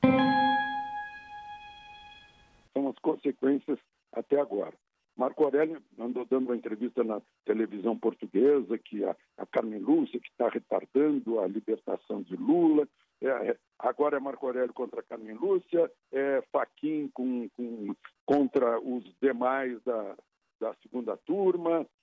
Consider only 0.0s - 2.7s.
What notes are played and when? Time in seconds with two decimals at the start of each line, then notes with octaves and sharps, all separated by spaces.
0.04 C4
0.19 G#5